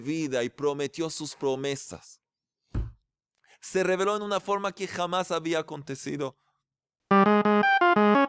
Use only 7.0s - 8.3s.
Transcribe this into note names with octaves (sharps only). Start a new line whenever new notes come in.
G3
G#3
G#3
G5
F4
G#3
C#4